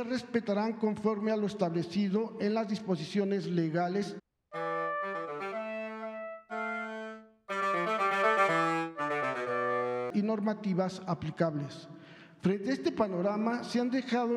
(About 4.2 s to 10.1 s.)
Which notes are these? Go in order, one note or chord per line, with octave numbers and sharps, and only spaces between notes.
E3 D5
G3
E3
D3
G3
A3 E5
E5
A3 F5
G3 D5
G3
F3
A3
G3 D5
G3
A3
G3
E3
D3 D5
D3
C3
B2
B2 D5